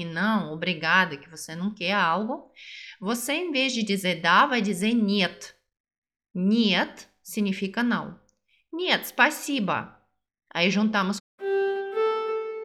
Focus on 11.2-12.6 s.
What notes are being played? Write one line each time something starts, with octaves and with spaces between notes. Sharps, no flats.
G4
A4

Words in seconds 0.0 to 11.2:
não, obrigada, que você não quer algo, você em vez de dizer dá, vai dizer нет. Нет significa não. Нет, спасибо. Aí juntamos